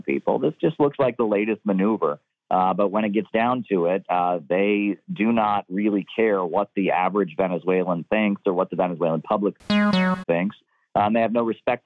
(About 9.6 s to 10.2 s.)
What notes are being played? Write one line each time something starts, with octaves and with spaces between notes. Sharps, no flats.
G#3
F#3